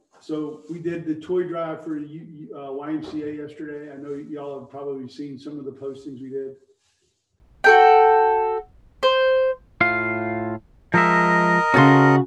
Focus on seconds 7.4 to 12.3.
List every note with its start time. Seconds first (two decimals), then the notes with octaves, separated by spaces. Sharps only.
7.64 F#4 A4 G5
9.03 C5
9.81 A2 F4 F5
10.94 F3 G#3 A#4 D#5 E5
11.74 C#3 C#4 F#4 A4 C6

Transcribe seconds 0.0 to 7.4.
so we did the toy drive for uh, YMCA yesterday. I know y'all have probably seen some of the postings we did.